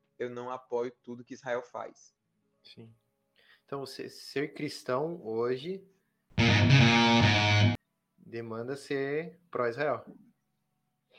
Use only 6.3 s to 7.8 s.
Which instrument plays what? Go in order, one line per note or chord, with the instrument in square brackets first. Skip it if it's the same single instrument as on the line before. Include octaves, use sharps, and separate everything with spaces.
[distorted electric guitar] A#2
G#2
C#3
A#2
G#2